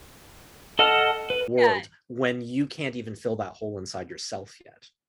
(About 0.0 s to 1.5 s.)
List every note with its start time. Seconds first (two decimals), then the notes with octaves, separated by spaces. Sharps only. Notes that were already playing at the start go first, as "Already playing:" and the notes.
0.79 A4 D#5 F#5 A5 F6
1.30 B4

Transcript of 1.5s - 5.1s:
world when you can't even fill that hole inside yourself yet